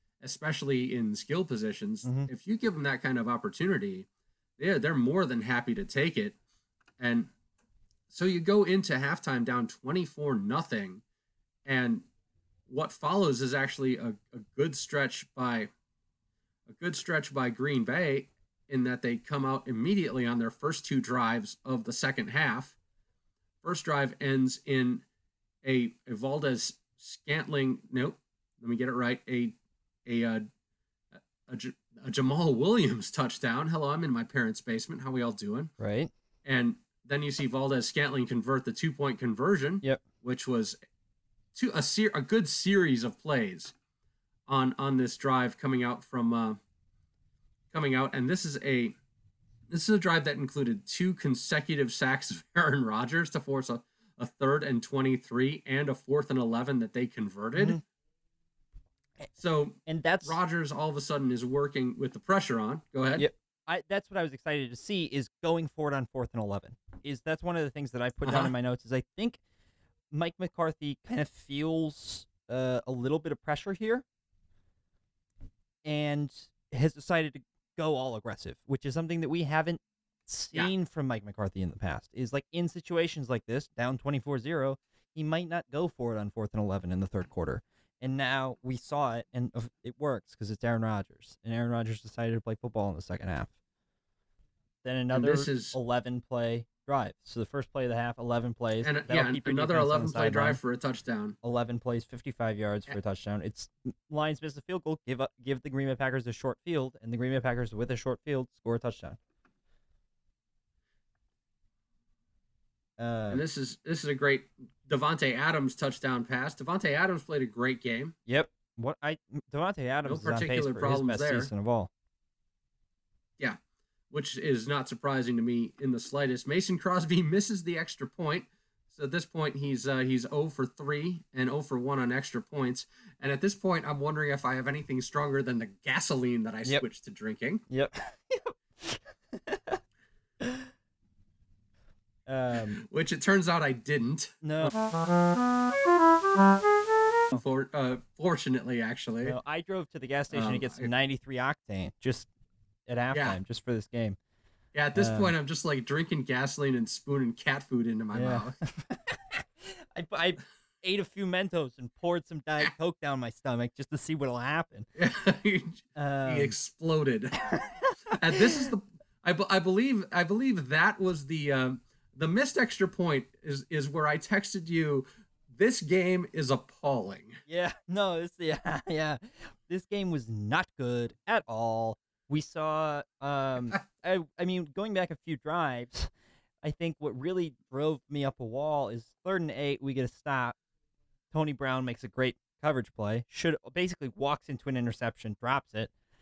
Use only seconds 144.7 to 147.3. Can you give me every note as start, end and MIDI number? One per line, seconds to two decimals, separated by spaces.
144.73 144.86 57
144.92 145.02 52
145.06 145.31 53
145.35 145.68 59
145.71 145.83 73
145.86 145.98 65
145.98 146.14 64
146.22 146.34 67
146.36 146.53 55
146.61 146.78 68
146.84 147.07 69
147.10 147.24 70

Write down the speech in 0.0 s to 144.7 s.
especially in skill positions. Mhm. If you give them that kind of opportunity, they're, they're more than happy to take it. And so you go into halftime down 24 nothing and what follows is actually a, a good stretch by a good stretch by Green Bay in that they come out immediately on their first two drives of the second half. First drive ends in a, a Valdez Scantling. Nope, let me get it right. A a a, J- a Jamaal Williams touchdown. Hello, I'm in my parents' basement. How we all doing? Right. And then you see Valdes-Scantling convert the two point conversion, Yep. which was two, a ser- a good series of plays on on this drive coming out from uh, coming out, and this is a this is a drive that included two consecutive sacks of Aaron Rodgers to force a, a third and twenty three and a fourth and eleven that they converted. Mhm. So And that's Rodgers all of a sudden is working with the pressure on. Go ahead. Yep. I that's what I was excited to see is going forward on fourth and eleven. Is that's one of the things that I put down Uh-huh. in my notes is I think Mike McCarthy kind of feels uh, a little bit of pressure here and has decided to go all aggressive, which is something that we haven't Yeah. seen from Mike McCarthy in the past. Is like in situations like this, down 24-0, he might not go for it on fourth and 11 in the third quarter. And now we saw it, and it works because it's Aaron Rodgers, and Aaron Rodgers decided to play football in the second half. Then another this is- 11 play drive. So the first play of the half, 11 plays. And uh, That'll yeah, another defense on the 11 play drive for a touchdown. 11 plays, 55 yards for a touchdown. It's Lions miss the field goal, give up, give the Green Bay Packers a short field, and the Green Bay Packers with a short field score a touchdown. Uh, And this is this is a great Davante Adams touchdown pass. Davante Adams played a great game. yep. What I Davante Adams is pace particular his problems there. season of all. Yeah, which is not surprising to me in the slightest. Mason Crosby misses the extra point. So at this point, he's uh, he's 0 for 3 and 0 for 1 on extra points. And at this point, I'm wondering if I have anything stronger than the gasoline that I Yep. switched to drinking. Yep. um, Which it turns out I didn't. No.